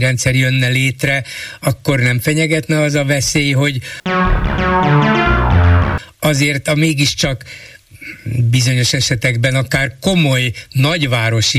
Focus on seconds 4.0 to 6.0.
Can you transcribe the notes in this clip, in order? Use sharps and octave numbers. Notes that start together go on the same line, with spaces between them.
F#3
D1
C#2
F#3
D3
A3
F4
B1
F2
F2
C#2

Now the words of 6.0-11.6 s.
azért a mégiscsak bizonyos esetekben akár komoly nagyvárosi